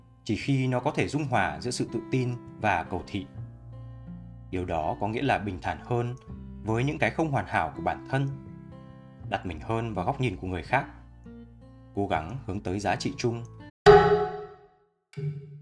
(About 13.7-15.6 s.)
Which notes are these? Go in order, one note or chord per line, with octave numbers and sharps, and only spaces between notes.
F#4 G#4 E5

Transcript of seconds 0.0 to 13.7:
chỉ khi nó có thể dung hòa giữa sự tự tin và cầu thị. Điều đó có nghĩa là bình thản hơn với những cái không hoàn hảo của bản thân, đặt mình hơn vào góc nhìn của người khác, cố gắng hướng tới giá trị chung